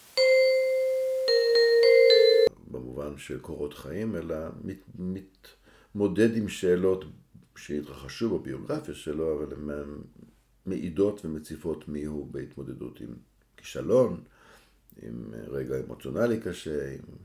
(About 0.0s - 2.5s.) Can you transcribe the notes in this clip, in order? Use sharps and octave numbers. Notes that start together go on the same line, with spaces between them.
C5
A#4
A#4
C5
A4